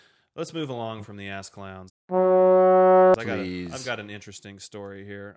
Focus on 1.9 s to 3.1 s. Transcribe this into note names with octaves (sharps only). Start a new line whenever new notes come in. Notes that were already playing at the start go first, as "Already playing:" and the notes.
F#3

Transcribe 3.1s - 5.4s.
I got. A, Please. I've got an interesting story here.